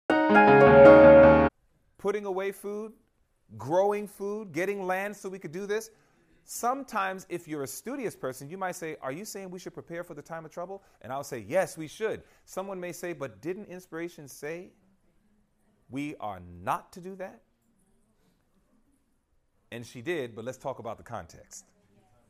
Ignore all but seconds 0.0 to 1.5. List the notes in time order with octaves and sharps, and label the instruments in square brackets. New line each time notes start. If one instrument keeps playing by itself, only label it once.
[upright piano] D#4 [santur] F#5 A#5
[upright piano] G#3
[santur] F5 G#5
[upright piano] C#3
[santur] C#5 F5
[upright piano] D#2
[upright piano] D#4 [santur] C#5 F5
[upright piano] D#2
D#2